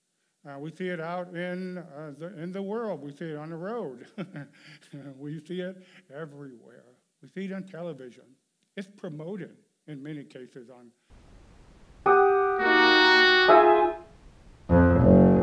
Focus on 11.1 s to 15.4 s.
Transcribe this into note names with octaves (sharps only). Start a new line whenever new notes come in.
G4 F#5 D#6
A#3 D#4 F#4
D#4 F4 G#4 E5 G#5
F2
F#1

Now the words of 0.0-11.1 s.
Uh, we see it out in, uh, the, in the world. We see it on the road. we see it everywhere. We see it on television. It's promoted in many cases on